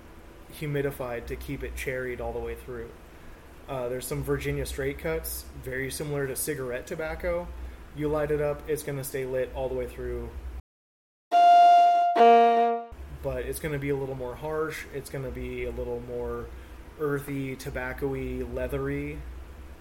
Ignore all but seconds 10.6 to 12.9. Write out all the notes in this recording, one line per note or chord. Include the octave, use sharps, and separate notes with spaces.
F5
A#3